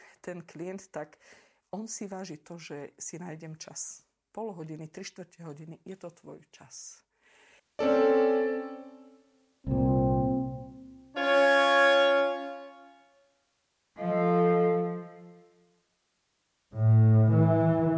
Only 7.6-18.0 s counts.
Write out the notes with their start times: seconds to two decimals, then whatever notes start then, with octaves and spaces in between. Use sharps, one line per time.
7.79 C4 C#4 A4 D5
9.67 C2 A#2 C4
11.15 C#4 F4 C#5
13.98 F3 A4 D#5 F5
16.74 A2
17.32 E3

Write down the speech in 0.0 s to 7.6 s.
ten klient, tak on si váži to, že si nájdem čas. Pol hodiny, tri štvrte hodiny, je to tvoj čas